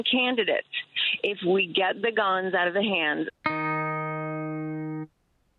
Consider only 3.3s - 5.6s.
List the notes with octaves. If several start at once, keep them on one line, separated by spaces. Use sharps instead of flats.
D#3 D#4